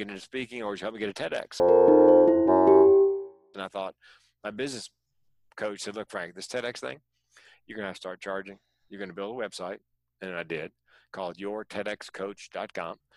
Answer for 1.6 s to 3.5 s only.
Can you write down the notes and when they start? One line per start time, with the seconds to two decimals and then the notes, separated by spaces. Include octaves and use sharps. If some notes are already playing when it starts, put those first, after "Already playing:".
Already playing: F2
1.68 A#4
1.88 D#4
2.08 C5
2.28 E4
2.47 F#2 E4
2.67 G4